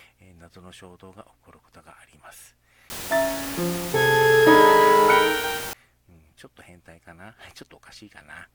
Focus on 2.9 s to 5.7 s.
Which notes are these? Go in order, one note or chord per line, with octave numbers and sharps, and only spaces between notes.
C#4 E5 A#5 A6
F3
C3 G#4 A4 G#6
D#3 G#3 D4 D#4 C#5 B5
A#4 G5 F6 F#6 C#7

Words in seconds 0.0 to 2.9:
えー、謎の衝動が起こることがあります。